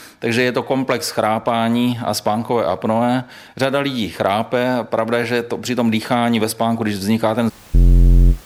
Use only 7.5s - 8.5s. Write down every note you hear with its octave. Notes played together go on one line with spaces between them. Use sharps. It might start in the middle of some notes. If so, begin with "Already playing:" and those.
F1